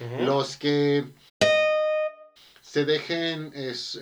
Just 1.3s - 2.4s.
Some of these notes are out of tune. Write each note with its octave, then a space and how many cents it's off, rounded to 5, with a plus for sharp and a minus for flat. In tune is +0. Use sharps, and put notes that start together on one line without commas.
D#5 -15